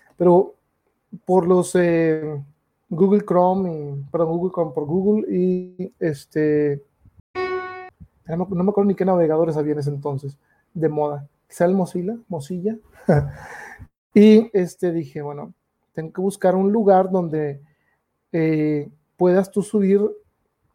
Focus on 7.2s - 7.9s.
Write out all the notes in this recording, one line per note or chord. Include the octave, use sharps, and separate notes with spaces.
F#4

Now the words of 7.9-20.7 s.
no, me acuerdo ni qué navegadores había en ese entonces de moda. Quizá el Mozilla, Mozilla. y este dije, bueno, tengo que buscar un lugar donde eh, puedas tú subir,